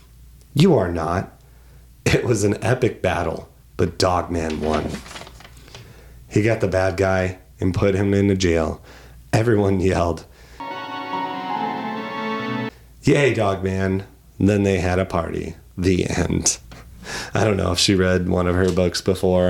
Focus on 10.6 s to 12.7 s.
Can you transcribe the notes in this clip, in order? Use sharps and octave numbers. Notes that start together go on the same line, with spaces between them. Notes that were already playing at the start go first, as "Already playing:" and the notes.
Already playing: C#4 A5 A#5
F#4
C#4
F#3 A#5
C4
G#5
A3 A5
A3
C#4
A3
B2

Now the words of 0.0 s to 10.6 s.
You are not. It was an epic battle, but Dogman won. He got the bad guy and put him into jail. Everyone yelled,